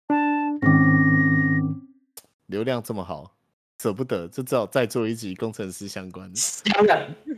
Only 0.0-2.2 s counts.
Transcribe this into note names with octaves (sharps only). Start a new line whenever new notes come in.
D4 A5
G#2 D#3 C4 C#4 D6 A#6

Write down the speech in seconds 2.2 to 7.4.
流量这么好，舍不得，就只好再做一集工程师相关的。香 啊，